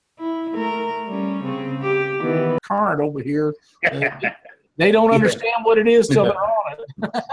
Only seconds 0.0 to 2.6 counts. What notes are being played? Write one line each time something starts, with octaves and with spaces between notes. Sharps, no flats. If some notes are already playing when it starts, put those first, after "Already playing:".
E4
A3 A#4
G3 C#4
C#3 C4
G4
D#3 E3 B3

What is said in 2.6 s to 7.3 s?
current over here. Uh, they don't understand what it is till they're on it.